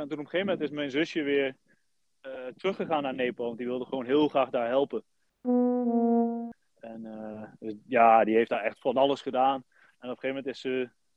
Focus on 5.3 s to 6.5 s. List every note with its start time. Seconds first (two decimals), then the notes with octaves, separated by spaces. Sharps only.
5.45 B3
5.86 A#3